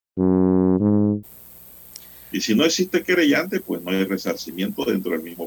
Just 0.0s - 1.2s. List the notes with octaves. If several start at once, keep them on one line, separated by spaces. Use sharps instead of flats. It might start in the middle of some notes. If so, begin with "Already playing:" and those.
F#2
G#2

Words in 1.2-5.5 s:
Y si no existe querellante, pues no hay resarcimiento dentro del mismo